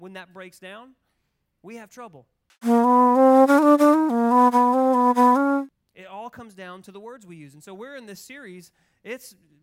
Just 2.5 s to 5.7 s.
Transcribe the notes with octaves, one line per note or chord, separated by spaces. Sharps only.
A#3
B3
C4
C#4
D#4
D4
D4
D#4
A#3
B3
B3
C4
B3
B3
C#4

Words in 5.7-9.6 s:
It all comes down to the words we use. And so we're in this series. It's